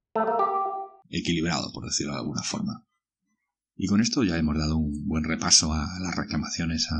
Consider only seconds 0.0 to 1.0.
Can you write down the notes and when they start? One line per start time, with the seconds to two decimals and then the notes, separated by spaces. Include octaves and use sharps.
0.15 A3
0.27 A#3
0.39 G4